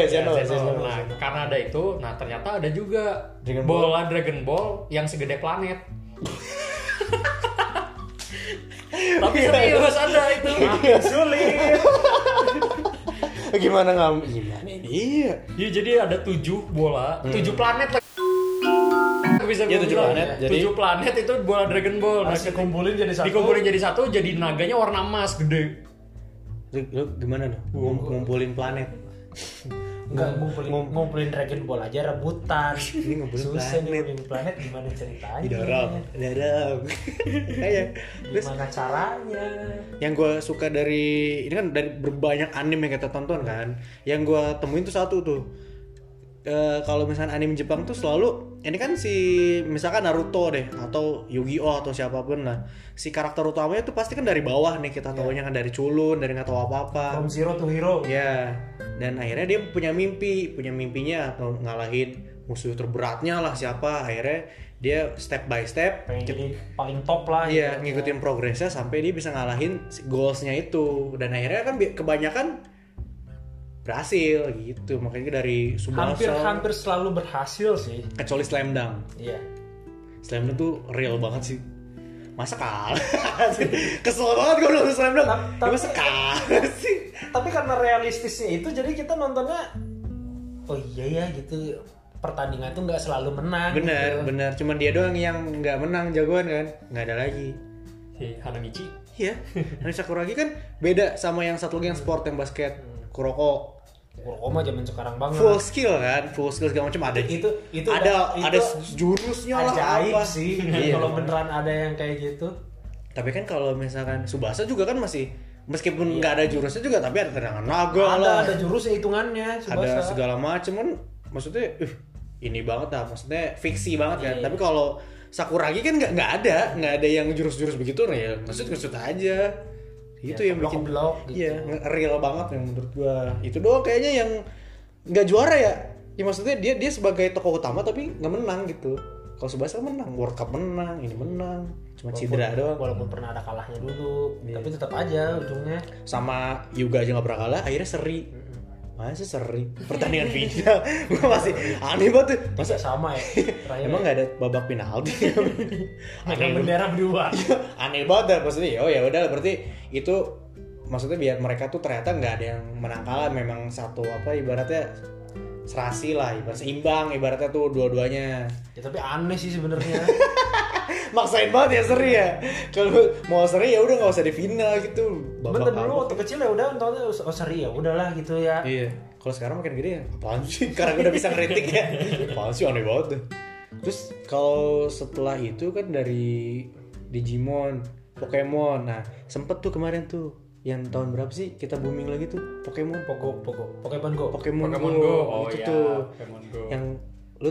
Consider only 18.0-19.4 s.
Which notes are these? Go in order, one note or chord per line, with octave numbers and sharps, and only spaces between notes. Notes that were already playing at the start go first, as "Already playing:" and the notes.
F#4 C6
C4 D#4 F4 F#4 F5 A5
A5 D#6 F6
D3 E3 F#3 A#3 B3 C#4